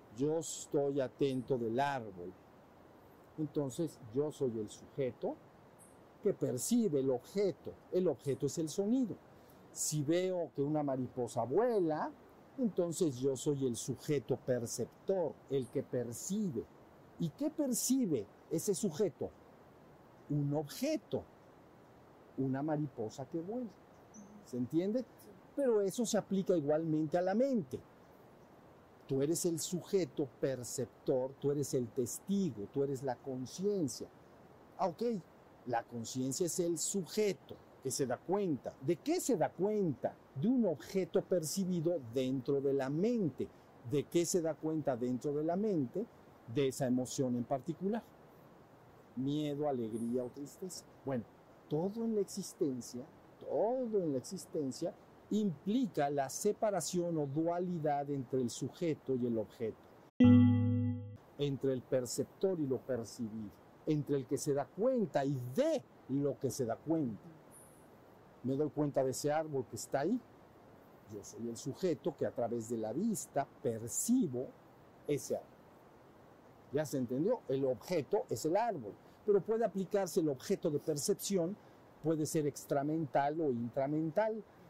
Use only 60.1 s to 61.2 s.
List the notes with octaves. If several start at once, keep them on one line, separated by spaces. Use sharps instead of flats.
G#2 B3